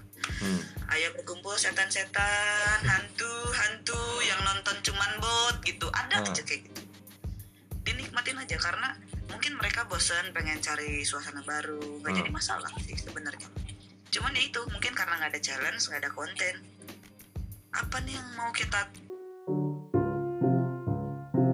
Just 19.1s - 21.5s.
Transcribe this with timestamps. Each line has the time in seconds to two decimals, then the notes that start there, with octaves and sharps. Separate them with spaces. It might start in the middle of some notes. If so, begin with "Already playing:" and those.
Already playing: F#4
19.47 D3 F#3
19.94 C#2 F4
20.41 C3 F3
20.87 C#2
21.34 C3 F3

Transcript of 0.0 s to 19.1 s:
Hmm. ayo berkumpul setan-setan hantu-hantu yang nonton cuman bot gitu ada Ah. aja kayak gitu dinikmatin aja karena mungkin mereka bosen pengen cari suasana baru nggak Ah. jadi masalah sih sebenarnya cuman ya itu mungkin karena nggak ada challenge nggak ada konten. Apa nih yang mau kita